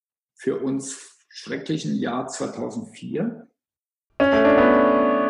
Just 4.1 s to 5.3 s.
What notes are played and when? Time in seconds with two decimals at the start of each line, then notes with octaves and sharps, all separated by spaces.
4.20 C#4
4.33 A3
4.45 D4
4.58 B3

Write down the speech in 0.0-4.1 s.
für uns schrecklichen Jahr 2004.